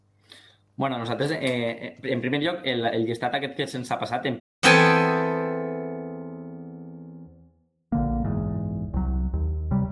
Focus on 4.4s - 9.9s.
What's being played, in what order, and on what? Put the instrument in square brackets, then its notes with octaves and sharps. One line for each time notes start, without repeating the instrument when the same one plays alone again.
[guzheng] E2 B3 C4 A4 G5 G#5
[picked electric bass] A#1 D3 A#3
F#1 B1 E2 G#2
C2 F#3
D#2
C3 F#3 G3